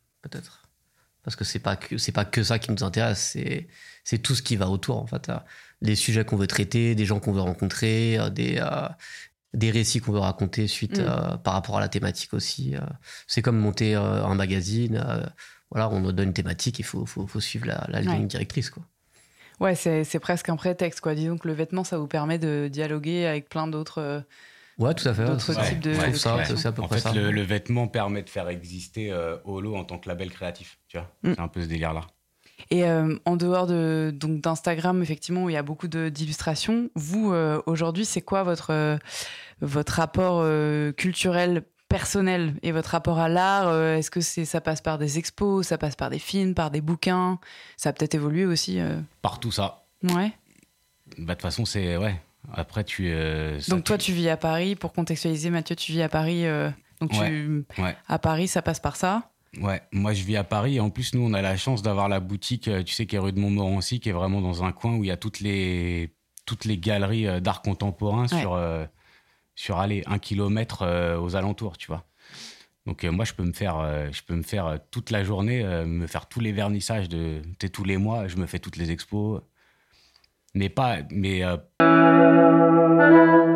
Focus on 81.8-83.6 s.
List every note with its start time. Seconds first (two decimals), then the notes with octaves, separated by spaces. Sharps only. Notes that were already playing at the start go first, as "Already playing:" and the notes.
Already playing: E3 C#4
82.99 D4
83.10 E4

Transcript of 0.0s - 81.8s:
Peut-être. Parce que c'est pas que c'est pas que ça qui nous intéresse, c'est c'est tout ce qui va autour en fait. Les sujets qu'on veut traiter, des gens qu'on veut rencontrer, des euh, des récits qu'on veut raconter suite Mm. euh, par rapport à la thématique aussi. C'est comme monter un magazine. voilà, on nous donne une thématique, il faut, faut, faut suivre la, la ligne directrice. Quoi. Ouais, c'est presque un prétexte, quoi. Disons que le vêtement, ça vous permet de dialoguer avec plein d'autres. euh, Ouais, tout à fait. D'autres ça. types de- Je trouve de ça, création. c'est à peu En près fait, ça. le, le vêtement permet de faire exister euh, Holo en tant que label créatif. Tu vois, Mm. c'est un peu ce délire-là. Et euh, en dehors de donc d'Instagram, effectivement, où il y a beaucoup de- d'illustrations, vous euh, aujourd'hui, c'est quoi votre euh, votre rapport euh, culturel personnel et votre rapport à l'art euh, Est-ce que c'est ça passe par des expos, ça passe par des films, par des bouquins? Ça a peut-être évolué aussi. euh? Partout ça. Ouais. Bah, de toute façon, c'est. Ouais. Après, tu. euh, ça, Donc toi, tu vis à Paris. Pour contextualiser, Mathieu, tu vis à Paris. euh, donc tu, Ouais. à Paris, ça passe par ça? Ouais, moi je vis à Paris et en plus nous on a la chance d'avoir la boutique, tu sais, qui est rue de Montmorency, qui est vraiment dans un coin où il y a toutes les toutes les galeries d'art contemporain Ouais. sur euh, sur allez un kilomètre euh, aux alentours, tu vois. Donc euh, moi je peux me faire euh, je peux me faire toute la journée, me faire tous les vernissages de tous les mois, je me fais toutes les expos, mais pas mais